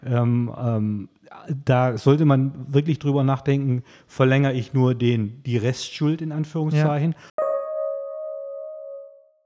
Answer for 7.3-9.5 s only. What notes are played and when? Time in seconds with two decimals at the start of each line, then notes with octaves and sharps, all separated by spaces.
7.38 C#5 D#5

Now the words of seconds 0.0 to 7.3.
Ähm, ähm, da sollte man wirklich drüber nachdenken, verlängere ich nur den, die Restschuld in Anführungszeichen ja.